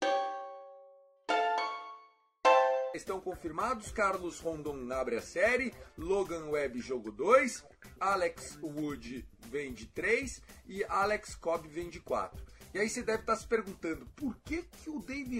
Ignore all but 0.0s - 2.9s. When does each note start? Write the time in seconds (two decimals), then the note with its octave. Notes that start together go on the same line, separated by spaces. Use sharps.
0.02 G4 C#5
1.29 A4 F5 A5
1.58 C#6
2.45 C5 E5 G5 A5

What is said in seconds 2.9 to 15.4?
estão confirmados. Carlos Rondon abre a série. Logan Webb, jogo 2. Alex Wood vem de 3. E Alex Cobb vem de 4. E aí você deve estar se perguntando, por que, que o Dave